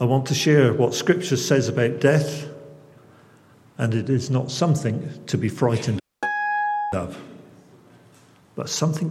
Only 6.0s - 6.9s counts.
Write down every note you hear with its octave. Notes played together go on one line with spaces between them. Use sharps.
G#5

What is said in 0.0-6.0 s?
want to share what Scripture says about death, and it is not something to be frightened